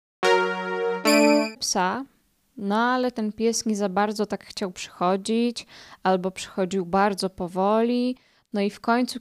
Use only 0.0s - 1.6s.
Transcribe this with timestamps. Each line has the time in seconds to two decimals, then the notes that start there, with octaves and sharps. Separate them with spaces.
0.23 F#3 A#4
1.05 A3 D4 D7 D#7